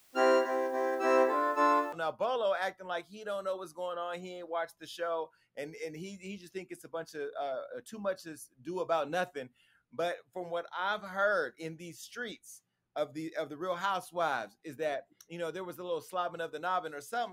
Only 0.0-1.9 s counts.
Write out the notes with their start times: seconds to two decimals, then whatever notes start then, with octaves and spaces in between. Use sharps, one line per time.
0.15 C4 E4 G4 F6
0.43 C4 E4 G4
0.71 C4 E4 G4
1.00 C4 E4 G4 E6
1.28 D4 F4 A4
1.56 D4 F4 A4 E6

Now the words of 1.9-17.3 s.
Now Bolo acting like he don't know what's going on. He ain't watched the show, and and he he just think it's a bunch of uh, too much to do about nothing. But from what I've heard in these streets of the of the Real Housewives is that you know there was a little slobbing of the nobbin or something